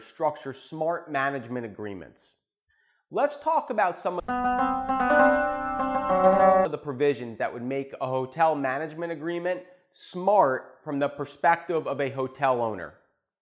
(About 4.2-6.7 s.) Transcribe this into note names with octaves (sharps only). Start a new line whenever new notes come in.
B3
B3
C4
C4
B3
D4
C4
C4
C4
F#3
F#3
G3
F#3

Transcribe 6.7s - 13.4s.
of the provisions that would make a hotel management agreement smart from the perspective of a hotel owner.